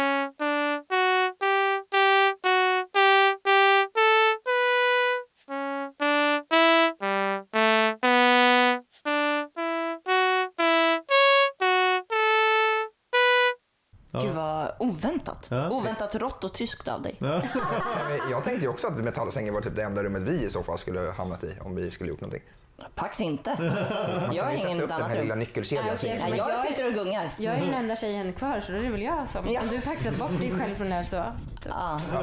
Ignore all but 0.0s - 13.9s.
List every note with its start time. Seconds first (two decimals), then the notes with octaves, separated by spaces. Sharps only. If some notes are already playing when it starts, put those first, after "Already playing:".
Already playing: C#4
0.41 D4
0.91 F#4
1.42 G4
1.93 G4
2.44 F#4
2.95 G4
3.46 G4
3.97 A4
4.48 B4
5.50 C#4
6.01 D4
6.52 E4
7.02 G3
7.54 A3
8.04 B3
9.06 D4
9.57 E4
10.08 F#4
10.59 E4
11.10 C#5
11.61 F#4
12.12 A4
13.14 B4